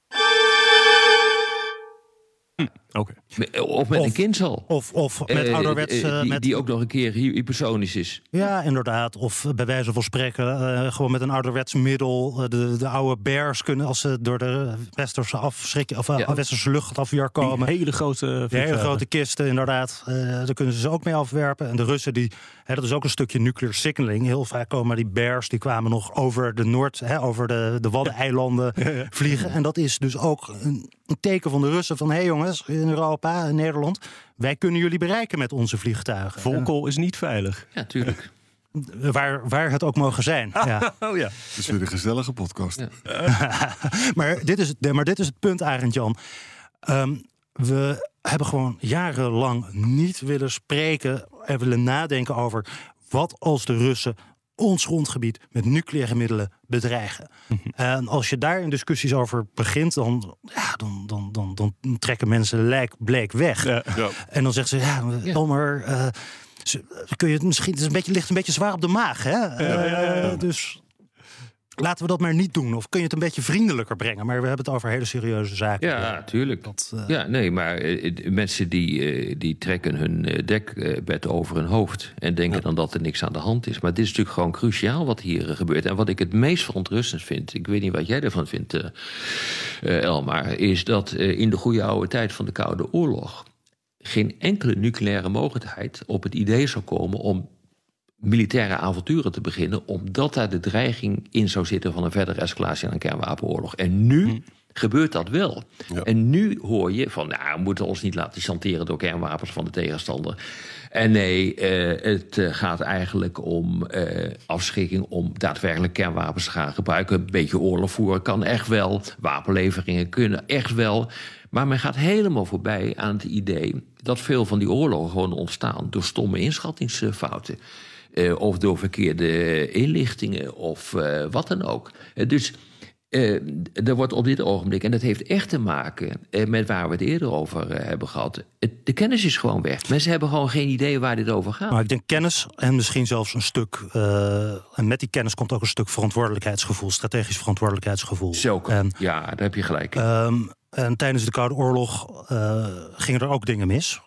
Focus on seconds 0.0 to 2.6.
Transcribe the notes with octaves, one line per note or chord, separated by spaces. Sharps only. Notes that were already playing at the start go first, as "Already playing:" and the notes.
A4 A#4 G#5 D6 G6 A6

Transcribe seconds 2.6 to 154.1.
Hm. Okay. Of met of, een kindsel. Of, of met uh, ouderwets... Uh, die, met... die ook nog een keer hypersonisch is. Ja, inderdaad. Of bij wijze van spreken uh, gewoon met een ouderwets middel. de, de oude bears kunnen als ze door de westerse afschrikken... of ja. westerse luchtafweer komen. Die hele grote... Die hele grote kisten, inderdaad. daar kunnen ze ze ook mee afwerpen. En de Russen, die, hè, dat is ook een stukje nuclear signaling. Heel vaak komen die bears, die kwamen nog over de Noord... Hè, over de, de Waddeneilanden ja. vliegen. En dat is dus ook een, een teken van de Russen van... hé hey jongens, in Europa, in Nederland. Wij kunnen jullie bereiken met onze vliegtuigen. Volkel is niet veilig. Ja, tuurlijk. Waar, waar het ook mogen zijn. Ja. Oh ja. Het is weer een gezellige podcast. Ja. maar, dit is het, maar dit is het punt, Arend Jan. Um, we hebben gewoon jarenlang niet willen spreken en willen nadenken over wat als de Russen ons grondgebied met nucleaire middelen bedreigen. En als je daar in discussies over begint, dan, ja, dan, dan, dan, dan trekken mensen lijk bleek weg. Ja. Ja. En dan zeggen ze, ja, Elmer, uh, kun je het misschien, het is een beetje, ligt een beetje zwaar op de maag. Hè? Uh, dus Laten we dat maar niet doen. Of kun je het een beetje vriendelijker brengen? Maar we hebben het over hele serieuze zaken. Ja, natuurlijk. Dat, uh... Ja, nee, maar uh, mensen die, uh, die trekken hun dekbed over hun hoofd. En denken ja. dan dat er niks aan de hand is. Maar dit is natuurlijk gewoon cruciaal wat hier gebeurt. En wat ik het meest verontrustend vind. Ik weet niet wat jij ervan vindt, Elmar. Is dat in de goede oude tijd van de Koude Oorlog. geen enkele nucleaire mogelijkheid op het idee zou komen om militaire avonturen te beginnen, omdat daar de dreiging in zou zitten van een verdere escalatie aan een kernwapenoorlog. En nu hm. gebeurt dat wel. Ja. En nu hoor je van, nou, we moeten ons niet laten chanteren door kernwapens van de tegenstander. En nee, uh, het gaat eigenlijk om uh, afschrikking om daadwerkelijk kernwapens te gaan gebruiken. Een beetje oorlog voeren kan echt wel. Wapenleveringen kunnen echt wel. Maar men gaat helemaal voorbij aan het idee dat veel van die oorlogen gewoon ontstaan door stomme inschattingsfouten. Uh, of door verkeerde inlichtingen of uh, wat dan ook. Uh, dus er wordt op dit ogenblik, en dat heeft echt te maken met waar we het eerder over hebben gehad. Het, de kennis is gewoon weg. Mensen hebben gewoon geen idee waar dit over gaat. Maar ik denk kennis en misschien zelfs een stuk. en met die kennis komt ook een stuk verantwoordelijkheidsgevoel, strategisch verantwoordelijkheidsgevoel. Zo, en, ja, daar heb je gelijk. Um, en tijdens de Koude Oorlog uh, gingen er ook dingen mis.